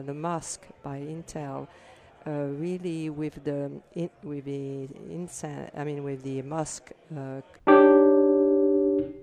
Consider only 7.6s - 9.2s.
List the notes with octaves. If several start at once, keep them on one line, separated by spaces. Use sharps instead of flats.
D4 D#4 G4 C#5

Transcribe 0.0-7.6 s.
the mask by Intel uh, really with the in, with the insa- I mean with the Musk uh,